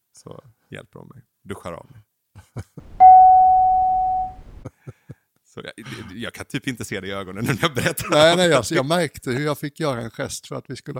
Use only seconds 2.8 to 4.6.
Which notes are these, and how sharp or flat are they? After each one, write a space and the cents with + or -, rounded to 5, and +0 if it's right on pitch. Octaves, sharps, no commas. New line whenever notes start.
F#5 +15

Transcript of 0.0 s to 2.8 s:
Så hjälper hon mig, duschar av mig.